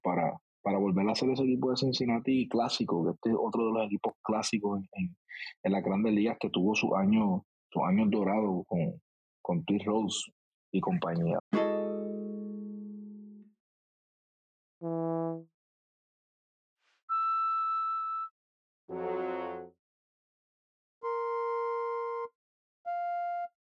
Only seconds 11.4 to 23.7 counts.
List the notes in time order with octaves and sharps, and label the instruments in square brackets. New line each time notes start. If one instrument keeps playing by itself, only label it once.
[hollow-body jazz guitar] G#3 E4 F#4 G#4 A4 D#5
[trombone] E3
[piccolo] E6
[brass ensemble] F2 F#3 [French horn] F#4
[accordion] A#4 C6
F5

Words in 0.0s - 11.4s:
para, para volver a hacer ese equipo de Cincinnati clásico, este es otro de los equipos clásicos en, en, las grandes ligas que tuvo sus años, sus años dorados con, con Rose y compañía.